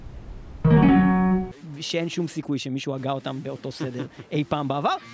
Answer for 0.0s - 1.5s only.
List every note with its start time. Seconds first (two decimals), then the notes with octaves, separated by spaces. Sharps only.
0.65 D#3
0.71 A#3
0.77 F#3
0.83 C#4
0.88 F#3